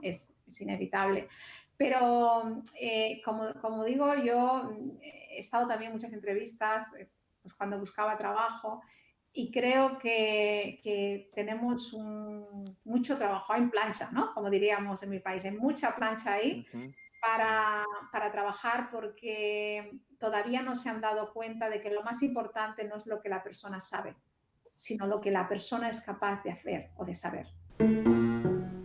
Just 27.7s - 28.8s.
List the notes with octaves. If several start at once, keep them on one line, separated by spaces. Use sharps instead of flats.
A3
A#2
F#3